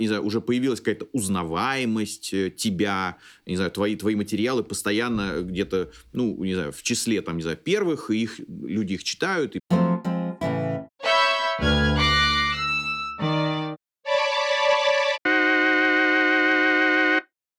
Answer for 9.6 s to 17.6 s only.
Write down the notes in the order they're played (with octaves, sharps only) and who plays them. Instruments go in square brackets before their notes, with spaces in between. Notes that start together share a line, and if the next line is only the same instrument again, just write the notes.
[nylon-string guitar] F3 F#3 A3 C4 C5
F3 G#3 C4
A2 C#3 E3 E4
[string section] C#5 E5 B5 C#6 E6 G6
D2 B4 F6 G#6
D6 F#6 A#6 C7
E6
D#3 D5
[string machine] C#5 D5 A5 B5 D6
[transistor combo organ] D#4 F#4 C5 F#5